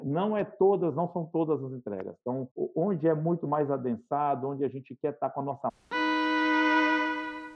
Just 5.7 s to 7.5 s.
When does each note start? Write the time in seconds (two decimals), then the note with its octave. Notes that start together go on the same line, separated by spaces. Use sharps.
5.93 D#4 B4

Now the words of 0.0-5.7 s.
Não é todas, não são todas as entregas. Então, onde é muito mais adensado, onde a gente quer estar tá com a nossa